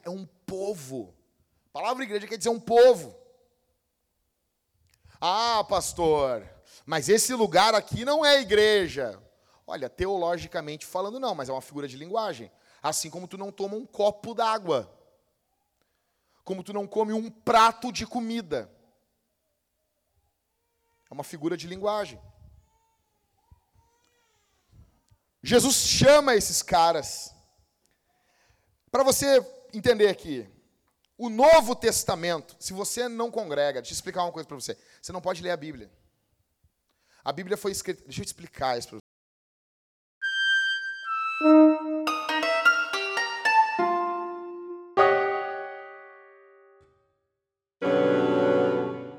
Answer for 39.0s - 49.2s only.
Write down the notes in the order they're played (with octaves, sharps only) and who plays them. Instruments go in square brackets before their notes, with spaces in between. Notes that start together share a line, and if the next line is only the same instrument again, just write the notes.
[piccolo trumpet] G6
E6
[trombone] D#4
[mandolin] D#6
D#4
E5
F6
G4
A#5
A5
[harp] F4
[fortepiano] G4 C#5 D#5 F#5 D#6
[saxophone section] G2 B2 D3 F#3 C#4 B4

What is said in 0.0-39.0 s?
é um povo. A palavra igreja quer dizer um povo. Ah, pastor, mas esse lugar aqui não é igreja. Olha, teologicamente falando, não, mas é uma figura de linguagem. Assim como tu não toma um copo d'água. Como tu não come um prato de comida. É uma figura de linguagem. Jesus chama esses caras. Para você entender aqui, o Novo Testamento, se você não congrega, deixa eu explicar uma coisa para você. Você não pode ler a Bíblia. A Bíblia foi escrita. Deixa eu explicar isso para